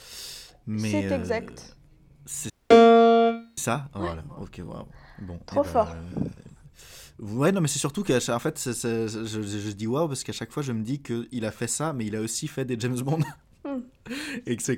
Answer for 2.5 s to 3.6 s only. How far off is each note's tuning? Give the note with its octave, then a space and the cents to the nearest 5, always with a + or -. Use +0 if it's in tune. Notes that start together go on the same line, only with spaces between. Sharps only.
A#3 -20